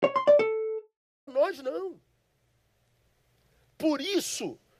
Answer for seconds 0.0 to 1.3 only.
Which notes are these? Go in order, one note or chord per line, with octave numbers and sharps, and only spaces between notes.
C#5
C6
D5
A4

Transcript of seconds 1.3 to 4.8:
nós não. Por isso,